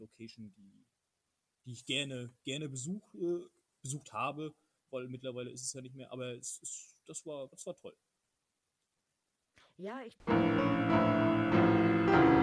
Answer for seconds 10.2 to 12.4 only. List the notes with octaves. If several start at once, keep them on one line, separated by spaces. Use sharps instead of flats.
A#1 A2 E3 A#3
C#4
A#1 A2 E3 E4
A1 A2 F3
G4
E1 D2 C#3 E3 F4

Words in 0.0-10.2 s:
Location, die, die ich gerne, gerne besuch, äh, besucht habe, weil mittlerweile ist es ja nicht mehr, aber es ist, das, war, das war toll. Ja, ich